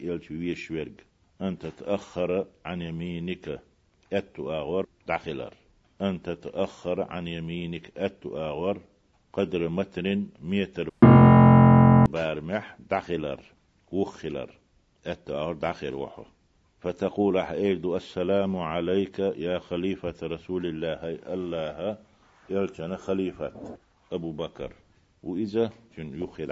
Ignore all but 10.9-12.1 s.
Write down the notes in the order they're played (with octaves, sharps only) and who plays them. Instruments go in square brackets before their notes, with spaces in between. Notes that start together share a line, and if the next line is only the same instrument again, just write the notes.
[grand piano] F1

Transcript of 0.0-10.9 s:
يلشوي شويرج أن تتأخر عن يمينك آغور داخلر. أن تتأخر عن يمينك آغور قدر متر متر